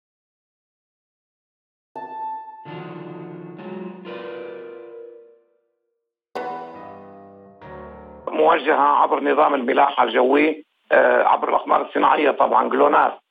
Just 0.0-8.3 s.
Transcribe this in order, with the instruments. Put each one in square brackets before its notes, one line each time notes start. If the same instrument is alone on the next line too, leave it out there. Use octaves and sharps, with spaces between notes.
[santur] A5
[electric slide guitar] D3 D#3 F3 D4 F#4
F#3 G#3 F4
F4 A#4 B4 D5
[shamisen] E3 B3
[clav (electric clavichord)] G2 D#5
D2 F#3 A#4